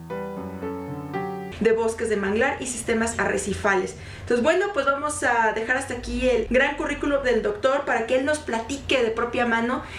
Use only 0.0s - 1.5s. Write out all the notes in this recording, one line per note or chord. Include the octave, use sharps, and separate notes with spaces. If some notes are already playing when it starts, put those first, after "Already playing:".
Already playing: E2
G3 B4
F#2
C#4 A4
D3
F#3 G4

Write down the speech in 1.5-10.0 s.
de bosques de manglar y sistemas arrecifales. Entonces bueno, pues vamos a dejar hasta aquí el gran currículum del doctor para que él nos platique de propia mano